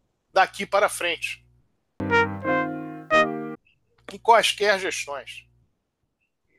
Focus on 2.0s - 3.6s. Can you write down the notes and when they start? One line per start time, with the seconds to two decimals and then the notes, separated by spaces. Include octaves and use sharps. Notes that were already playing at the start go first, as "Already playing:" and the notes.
Already playing: G2 D#3 C4 G4
2.11 A#4
2.44 D#3 C4 F4 C5
3.11 D#3 A#3 G4 D#5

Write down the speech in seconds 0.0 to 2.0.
daqui para frente.